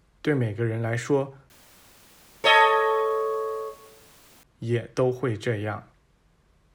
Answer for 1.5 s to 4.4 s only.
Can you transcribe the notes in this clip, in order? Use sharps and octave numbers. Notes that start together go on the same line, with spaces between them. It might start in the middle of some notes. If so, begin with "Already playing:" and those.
A4 C#5 D#5